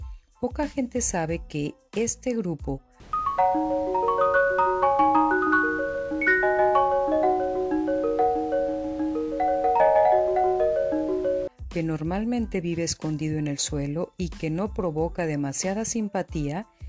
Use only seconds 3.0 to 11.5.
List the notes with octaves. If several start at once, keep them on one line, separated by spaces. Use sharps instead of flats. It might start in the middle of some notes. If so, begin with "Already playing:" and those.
D#6
C#6
C#5 F#5 A#5
D#4
C#5
F#4
A#5
A#4
C#6
C#5 D#6
C#5 C#6 F#6
F#4
A#5 D#6
F#4
C#5 G#5 C#6
D#4 G#5 C#6
D#4 A#5 D#6
F#4 F#6
D#4 D#6
C#6 F#6
A#4
C#5
C#5
D#4
C#7
F#4 F#6 A#6
F#4 D#5 G#5
F#4 D#5 G#5
C#5 G#5 C#6
C#5
D#4 D#5
F#4 F#5
C#5
F#4
D#4
C#5
A#4
A#4 F#5
D#4
C#5
D#4
D#4
D#4
A#4
C#5
F#5
C#5
A#4 F#5
A#5
C#5 D#5 G#5
C#5 D#5 G#5
F#5
F#4 D#5
F#4
F#5
F#4
A#4 D#5
C#5
D#4
F#4
C#5